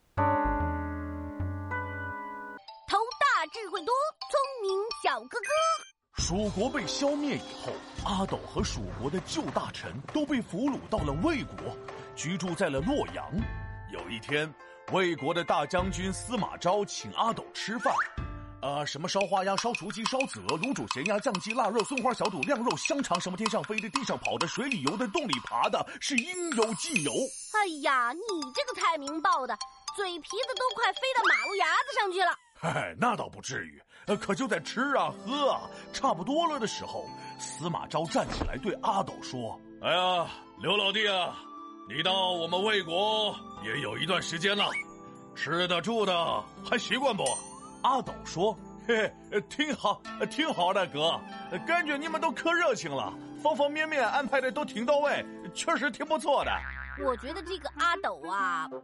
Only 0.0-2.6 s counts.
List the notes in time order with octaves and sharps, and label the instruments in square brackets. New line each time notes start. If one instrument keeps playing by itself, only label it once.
[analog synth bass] G2 [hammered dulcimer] G#3 C#4 D4
[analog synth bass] G#1
E2
F#2
[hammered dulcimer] B4